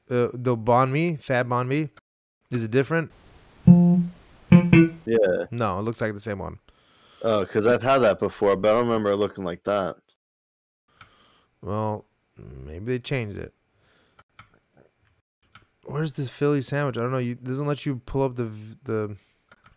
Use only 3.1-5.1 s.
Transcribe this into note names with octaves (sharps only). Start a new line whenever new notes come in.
F3
F3
E3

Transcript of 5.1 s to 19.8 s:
Yeah. No, it looks like the same one. Oh, because I've had that before, but I don't remember it looking like that. Well, maybe they changed it. Where's this Philly sandwich? I don't know. You it doesn't let you pull up the the